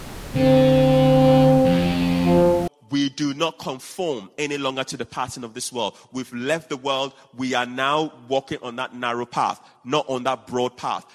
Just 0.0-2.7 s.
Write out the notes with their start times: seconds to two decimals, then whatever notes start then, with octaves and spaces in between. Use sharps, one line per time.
0.35 D3 C4
1.65 F2
2.25 F3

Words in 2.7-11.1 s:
we do not conform any longer to the pattern of this world. We've left the world. We are now walking on that narrow path, not on that broad path.